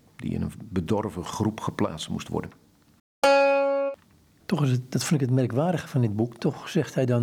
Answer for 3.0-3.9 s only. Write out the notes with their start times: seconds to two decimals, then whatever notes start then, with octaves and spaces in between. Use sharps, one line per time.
3.23 C#4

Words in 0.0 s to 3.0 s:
die in een bedorven groep geplaatst moest worden.